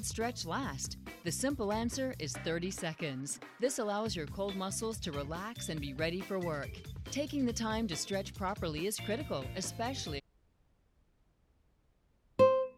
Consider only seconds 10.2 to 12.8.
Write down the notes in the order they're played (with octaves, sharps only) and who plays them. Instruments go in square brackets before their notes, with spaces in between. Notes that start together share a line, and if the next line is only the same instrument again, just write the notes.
[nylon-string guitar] C5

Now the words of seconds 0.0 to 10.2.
stretch last? The simple answer is 30 seconds. This allows your cold muscles to relax and be ready for work. Taking the time to stretch properly is critical, especially